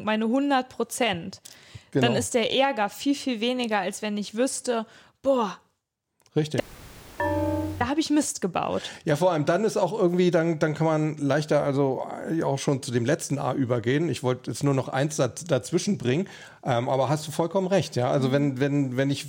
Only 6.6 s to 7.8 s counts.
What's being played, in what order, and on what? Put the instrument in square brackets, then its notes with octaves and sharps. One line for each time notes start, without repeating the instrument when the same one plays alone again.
[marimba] F#2 [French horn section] E3 D4 D#4 [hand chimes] D5 A5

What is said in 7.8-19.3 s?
Da habe ich Mist gebaut. Ja, vor allem dann ist auch irgendwie, dann, dann kann man leichter also auch schon zu dem letzten A übergehen. Ich wollte jetzt nur noch eins dazwischen bringen, ähm, aber hast du vollkommen recht, ja. Also wenn, wenn, wenn ich